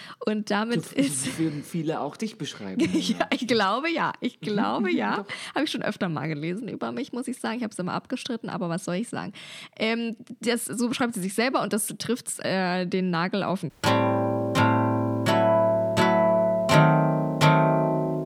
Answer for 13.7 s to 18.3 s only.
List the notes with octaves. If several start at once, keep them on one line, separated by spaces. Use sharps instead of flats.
A2 G3 C4
A2 G3 C4
F#3 A3 E4 B4
F#3 A3 E4 B4
D#3 F#3 A3 C4
D#3 F#3 A3 C4